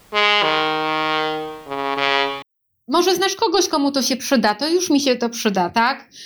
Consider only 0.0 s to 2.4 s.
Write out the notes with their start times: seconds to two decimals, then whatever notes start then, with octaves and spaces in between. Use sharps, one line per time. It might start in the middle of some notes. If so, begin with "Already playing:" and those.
0.13 G#3
0.43 D#3
1.67 C#3
1.97 C#3